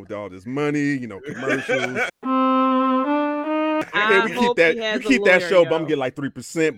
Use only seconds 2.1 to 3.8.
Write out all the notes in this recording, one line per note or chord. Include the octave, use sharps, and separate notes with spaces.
C4
D4
D#4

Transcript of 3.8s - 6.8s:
I we keep hope that. he You has a keep that lawyer, show, but I'm yo. getting like three percent.